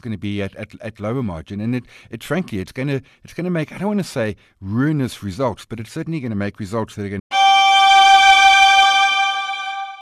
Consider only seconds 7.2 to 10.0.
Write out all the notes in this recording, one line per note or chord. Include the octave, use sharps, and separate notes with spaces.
G5 D6